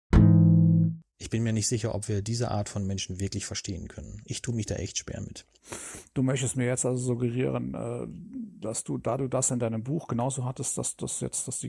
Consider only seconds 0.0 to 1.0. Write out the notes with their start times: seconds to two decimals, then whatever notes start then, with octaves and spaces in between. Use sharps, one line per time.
0.13 G#2 E3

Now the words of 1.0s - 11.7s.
Ich bin mir nicht sicher, ob wir diese Art von Menschen wirklich verstehen können. Ich tue mich da echt schwer mit. Du möchtest mir jetzt also suggerieren, äh, dass du, da du das in deinem Buch genauso hattest, dass das jetzt, dass die